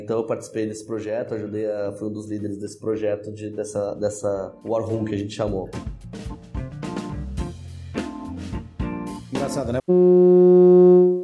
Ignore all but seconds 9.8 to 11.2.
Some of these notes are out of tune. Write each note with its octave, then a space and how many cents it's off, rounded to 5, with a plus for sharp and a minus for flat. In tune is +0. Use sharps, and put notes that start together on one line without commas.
F#3 -45